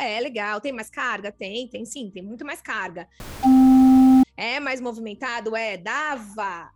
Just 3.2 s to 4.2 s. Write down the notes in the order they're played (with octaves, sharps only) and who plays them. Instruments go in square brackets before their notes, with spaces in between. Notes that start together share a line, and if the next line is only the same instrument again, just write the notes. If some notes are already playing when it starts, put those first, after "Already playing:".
[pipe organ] C4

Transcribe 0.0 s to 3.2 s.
É, é legal. Tem mais carga? Tem, tem sim, tem muito mais carga.